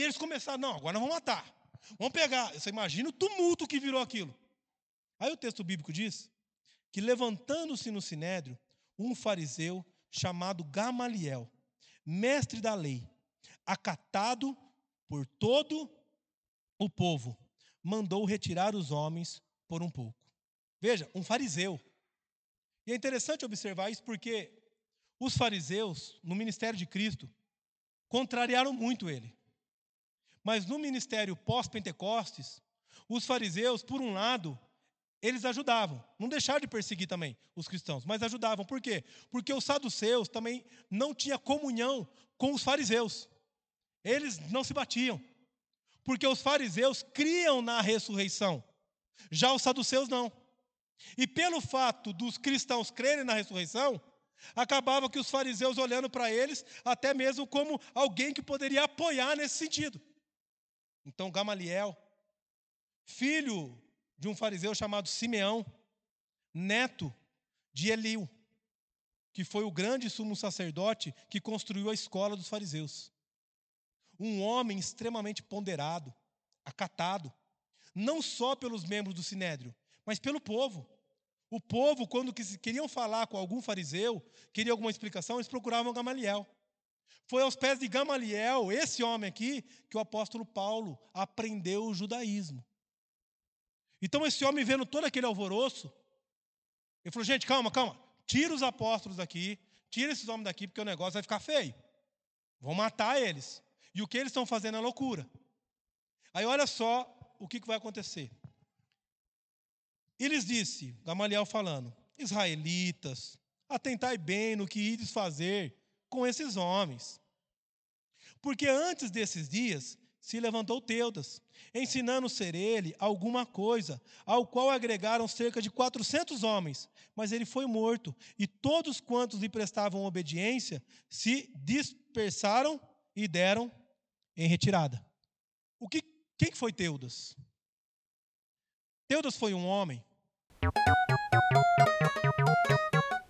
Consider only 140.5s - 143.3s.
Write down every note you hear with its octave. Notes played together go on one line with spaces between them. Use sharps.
F2
G#5
F#2 F#5
C3 G#5
A#2 F#5
C3
C#3 F5
C#3 F5
D#5
D#3
C#5
D#5
C#3
C#3
D#3 F5
C#5
C#3 D#5
D#3 C#5
F#5